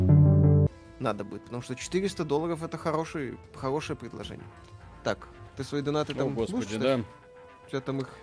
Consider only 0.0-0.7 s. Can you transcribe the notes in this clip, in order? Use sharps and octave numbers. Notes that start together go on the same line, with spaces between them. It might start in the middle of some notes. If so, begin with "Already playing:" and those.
Already playing: F#2
D3
G3
D3